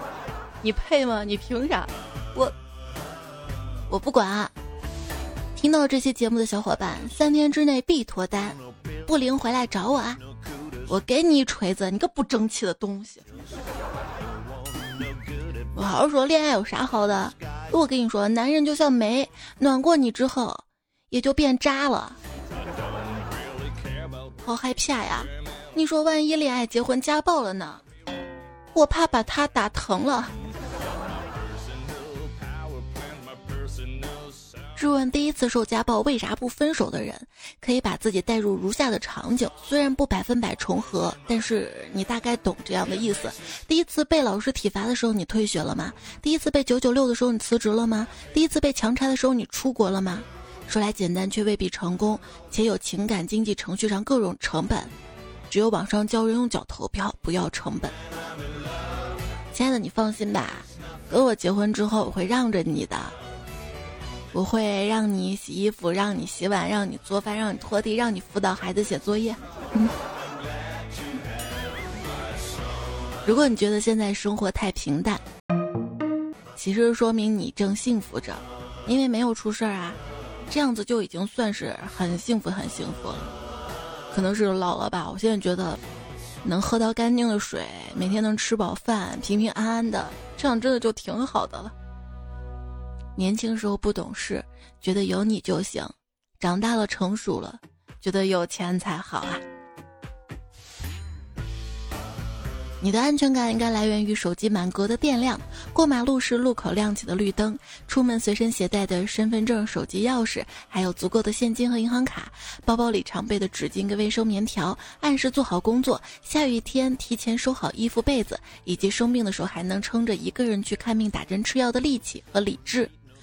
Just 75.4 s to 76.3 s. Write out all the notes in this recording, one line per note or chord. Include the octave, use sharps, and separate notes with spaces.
F3 D#5
A#2
D#4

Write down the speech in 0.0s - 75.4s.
你配吗？你凭啥？我我不管啊。听到这期节目的小伙伴，三天之内必脱单，不灵回来找我啊！我给你一锤子，你个不争气的东西！我好好说，恋爱有啥好的？我跟你说，男人就像煤，暖过你之后，也就变渣了。好害怕呀！你说万一恋爱结婚家暴了呢？我怕把他打疼了。试问第一次受家暴为啥不分手的人，可以把自己带入如下的场景，虽然不百分百重合，但是你大概懂这样的意思。第一次被老师体罚的时候，你退学了吗？第一次被九九六的时候，你辞职了吗？第一次被强拆的时候，你出国了吗？说来简单，却未必成功，且有情感、经济、程序上各种成本。只有网上教人用脚投票，不要成本。亲爱的，你放心吧，等我结婚之后，我会让着你的。我会让你洗衣服让你洗碗让你做饭让你拖地让你辅导孩子写作业。如果你觉得现在生活太平淡